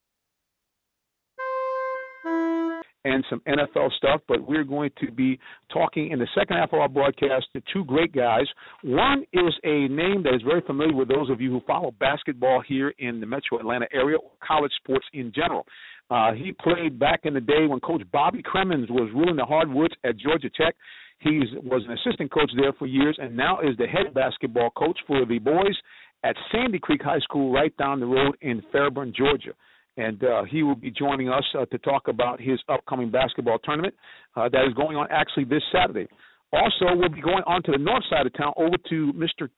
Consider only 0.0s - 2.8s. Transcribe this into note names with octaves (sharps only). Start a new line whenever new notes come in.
C5
E4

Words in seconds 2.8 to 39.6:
and some NFL stuff, but we're going to be talking in the second half of our broadcast to two great guys. One is a name that is very familiar with those of you who follow basketball here in the metro Atlanta area or college sports in general. Uh, he played back in the day when Coach Bobby Cremins was ruling the hardwoods at Georgia Tech. He was an assistant coach there for years and now is the head basketball coach for the boys at Sandy Creek High School right down the road in Fairburn, Georgia and uh, he will be joining us uh, to talk about his upcoming basketball tournament uh, that is going on actually this Saturday. Also, we'll be going on to the north side of town over to Mr.